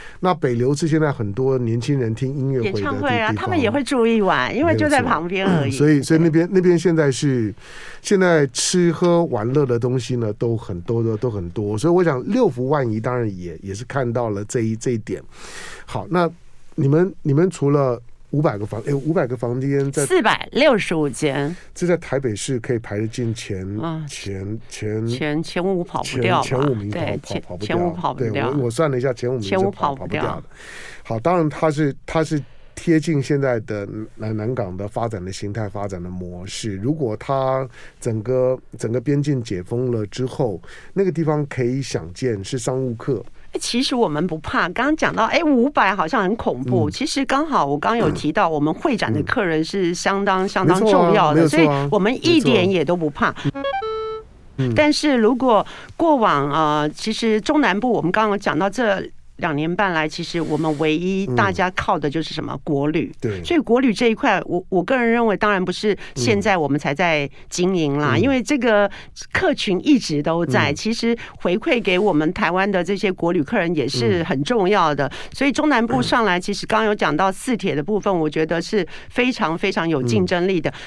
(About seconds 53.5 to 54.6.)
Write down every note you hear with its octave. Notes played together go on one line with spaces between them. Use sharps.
C#4
C#5
G5
A4